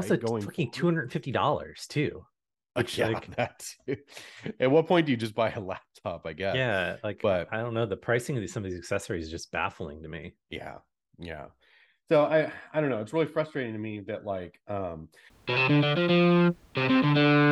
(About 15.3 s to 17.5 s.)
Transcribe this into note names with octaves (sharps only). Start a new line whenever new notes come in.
B2
C3
D3
D3
F3
F3
C3
C3
D3
D3